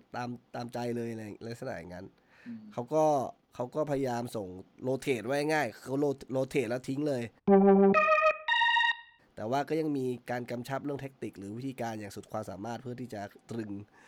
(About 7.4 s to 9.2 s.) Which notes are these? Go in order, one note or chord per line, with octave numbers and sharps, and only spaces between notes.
G3
D#5
A#5